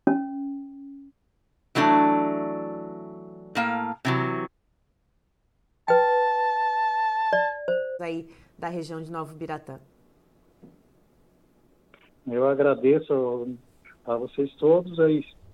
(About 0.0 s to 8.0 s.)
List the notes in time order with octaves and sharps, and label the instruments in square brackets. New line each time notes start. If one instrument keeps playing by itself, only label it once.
[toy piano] C#4
[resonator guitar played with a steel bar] E3 F#3 A3 D4
A2 A#3 F5
C3 E3 F#3
[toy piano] B4 G5 [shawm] A5
[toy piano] D5
C5